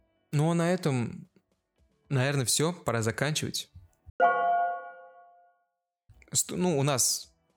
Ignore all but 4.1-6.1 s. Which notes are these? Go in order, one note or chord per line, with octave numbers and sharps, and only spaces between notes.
C5 F5 G#5 C#6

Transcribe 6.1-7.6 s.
Ну, у нас